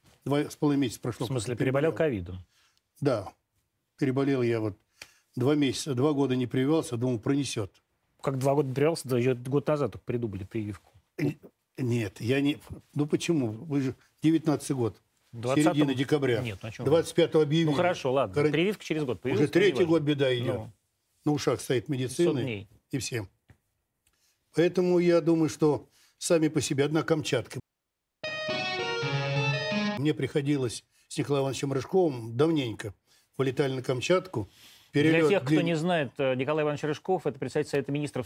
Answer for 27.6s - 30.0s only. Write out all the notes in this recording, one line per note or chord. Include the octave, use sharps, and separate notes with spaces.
D#5
F#4
A#4
C#3
A4
D#5
G#3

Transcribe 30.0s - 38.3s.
Мне приходилось с Николаем Ивановичем Рыжковым давненько вылетали на Камчатку. Для Перелет тех, кто длин- не знает, э, Николай Иванович Рыжков– это председатель Совета министров